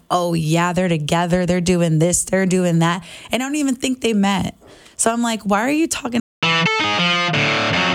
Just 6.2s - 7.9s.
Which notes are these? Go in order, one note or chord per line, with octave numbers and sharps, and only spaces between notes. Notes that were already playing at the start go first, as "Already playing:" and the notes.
E3
A4
D#4 G#4
F3
A2 D3
F2 F#3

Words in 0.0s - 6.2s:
"Oh yeah, they're together. They're doing this. They're doing that," and I don't even think they met. So I'm like, why are you talking